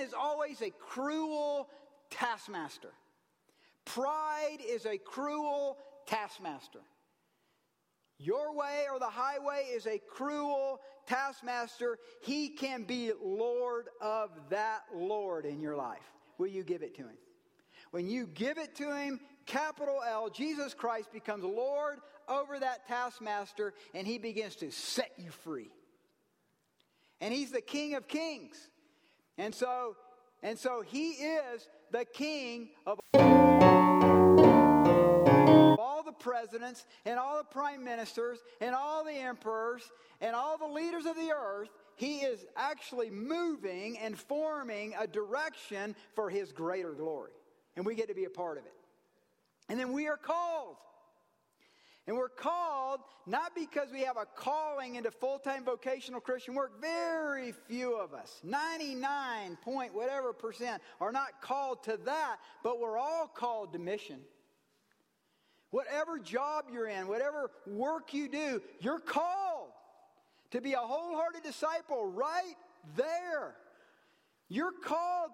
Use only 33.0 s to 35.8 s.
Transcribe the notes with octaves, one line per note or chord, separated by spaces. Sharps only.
C#4
F2 D4
F#3
F#2
D#4
D#2 D4
F3
C#3 D4
D#4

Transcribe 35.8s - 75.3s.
all the presidents and all the prime ministers and all the emperors and all the leaders of the earth. He is actually moving and forming a direction for his greater glory. And we get to be a part of it. And then we are called. And we're called not because we have a calling into full time vocational Christian work. Very few of us, 99 point whatever percent, are not called to that, but we're all called to mission. Whatever job you're in, whatever work you do, you're called to be a wholehearted disciple right there. You're called